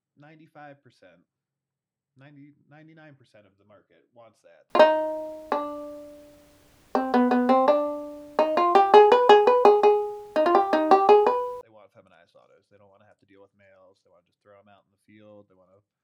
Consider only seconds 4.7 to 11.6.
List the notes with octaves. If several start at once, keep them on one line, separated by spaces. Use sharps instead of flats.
F4
D#4
D4
C4
B3
B3
C4
D4
D#4
F4
G4
G#4
B4
G#4
B4
G#4
G#4
D#4
F4
G4
D#4
G4
G#4
B4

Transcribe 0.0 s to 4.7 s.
95%, 90, 99% of the market wants that.